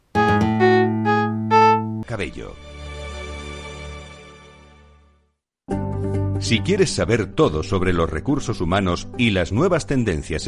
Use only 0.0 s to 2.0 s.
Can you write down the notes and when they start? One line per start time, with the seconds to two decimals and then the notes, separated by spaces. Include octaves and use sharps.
0.15 A2 G#4
0.28 G#2
0.41 A2
0.60 F#4
1.05 G#4
1.51 A4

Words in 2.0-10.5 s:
Cabello. Si quieres saber todo sobre los recursos humanos y las nuevas tendencias